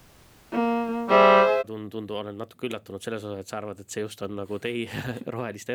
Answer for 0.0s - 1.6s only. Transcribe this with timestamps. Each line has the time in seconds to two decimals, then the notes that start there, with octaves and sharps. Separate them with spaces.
0.52 A#3
1.09 G3 G#4 C5 E5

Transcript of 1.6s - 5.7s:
tund-, tundu, olen natuke üllatunud selles osas, et sa arvad, et see just on nagu teie roheliste